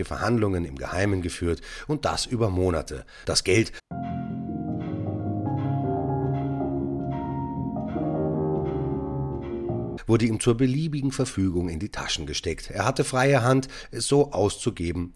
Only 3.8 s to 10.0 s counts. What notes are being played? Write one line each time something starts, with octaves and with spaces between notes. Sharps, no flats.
F1 F5
F1
F1
D#3
A#1 D#5
G#2 C#5
G#2 D#5
F5
G#2
C#3 G#5
C#3 F5
D#2 F5
D#5
C#3
G#5
C#3 F5
C#3
F5
C#2 D#5
C#2
F1 F5
A#5
C#3
A#5
F1
F1
F1 D#5
F5
D#3 D#5
C#5
D#2 D#5
D#2
C#2
C#3
C#2 C#5
C#3
A#2
A#2
A#1 D#5